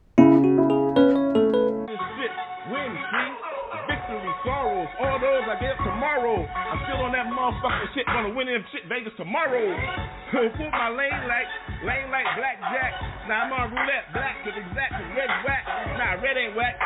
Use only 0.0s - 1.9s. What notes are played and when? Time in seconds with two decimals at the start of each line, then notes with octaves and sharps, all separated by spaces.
0.18 C#3 E4
0.44 F#4
0.58 E4
0.70 G#4
0.96 C#4 B4
1.16 C#5
1.35 A3 A4
1.54 B4